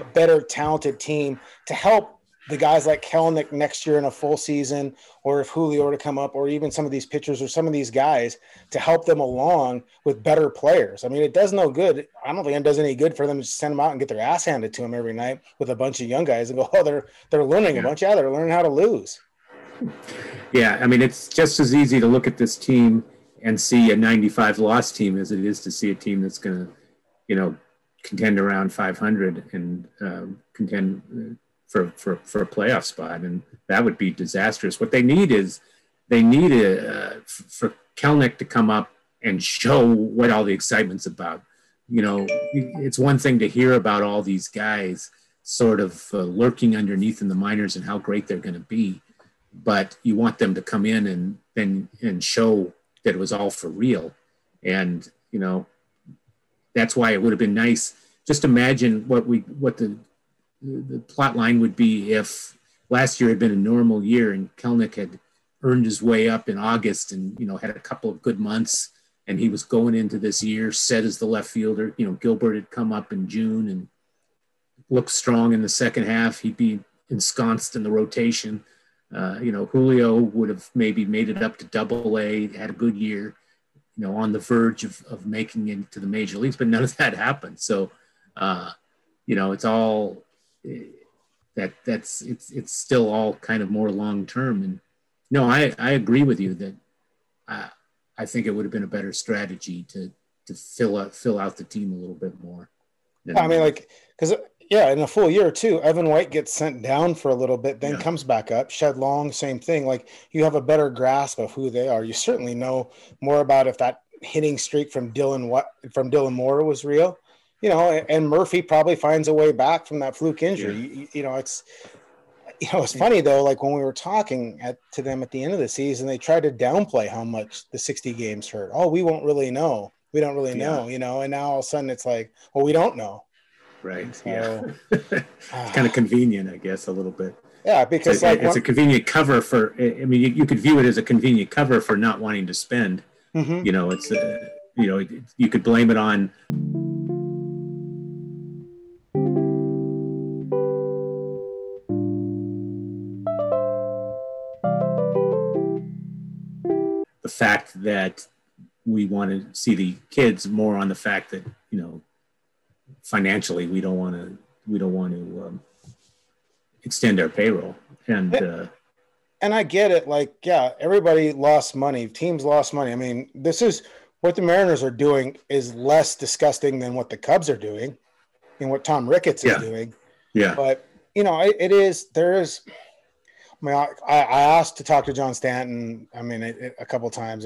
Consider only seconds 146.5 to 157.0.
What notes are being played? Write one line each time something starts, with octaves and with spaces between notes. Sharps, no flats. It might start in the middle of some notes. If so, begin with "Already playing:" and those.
Already playing: D3 F3 A3
E4
F4
D3 G3 C4 G4
F4
E4 G4
G4 B4
A2 G3 D4 F4
E5
D5
C5 E5
C3 E3 G3 D5 F5
C5 E5
B4 D5
G4 B4
A4 C5
E4 G4
F4
E4 G4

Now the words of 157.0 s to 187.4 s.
the fact that we want to see the kids more on the fact that you know financially we don't want to we don't want to um, extend our payroll and. Uh, and I get it. Like, yeah, everybody lost money. Teams lost money. I mean, this is what the Mariners are doing is less disgusting than what the Cubs are doing and what Tom Ricketts yeah. is doing. Yeah. But, you know, it, it is, there is, I mean, I, I, asked to talk to John Stanton. I mean, it, it, a couple times.